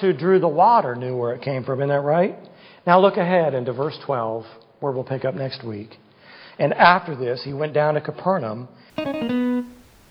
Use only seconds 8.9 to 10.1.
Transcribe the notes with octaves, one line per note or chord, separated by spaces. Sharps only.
D#4
C#4
D#4
A#3
B3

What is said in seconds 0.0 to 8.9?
who drew the water knew where it came from. Isn't that right? Now look ahead into verse 12, where we'll pick up next week. And after this, he went down to Capernaum,